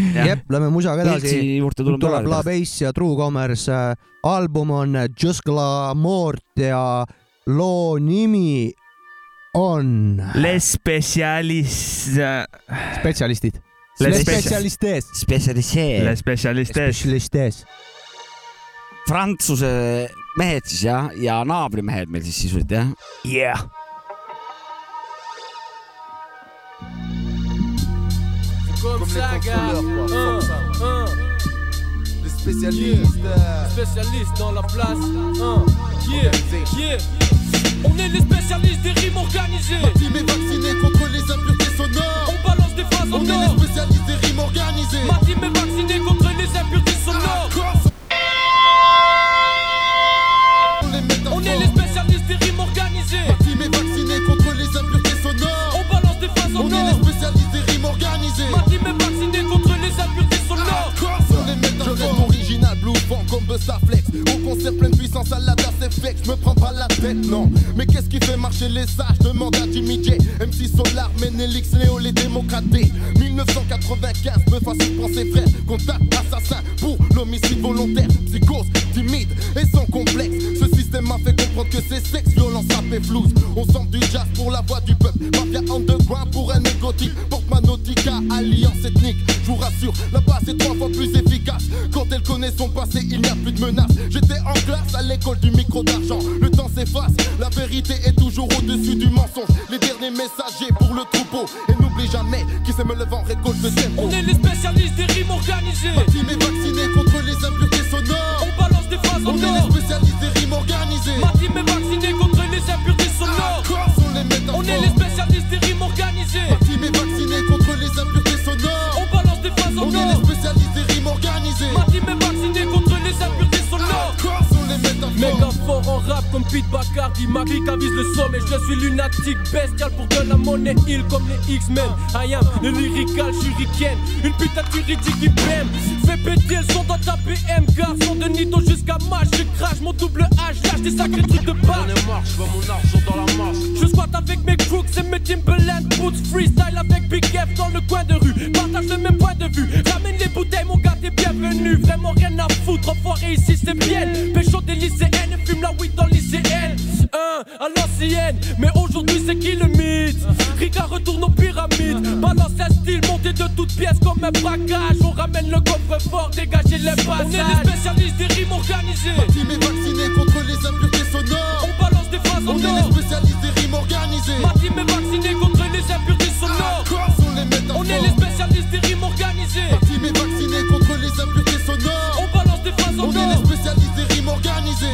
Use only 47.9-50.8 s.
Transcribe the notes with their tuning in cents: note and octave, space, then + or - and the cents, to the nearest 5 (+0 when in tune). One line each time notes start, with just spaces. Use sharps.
C5 +0 F5 -45